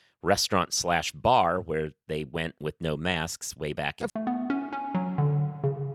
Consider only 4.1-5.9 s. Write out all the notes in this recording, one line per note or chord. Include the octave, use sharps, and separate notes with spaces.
A3
B3
C#4
C#4
F#3
D3
C#3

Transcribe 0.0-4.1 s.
restaurant slash bar where they went with no masks way back in Of.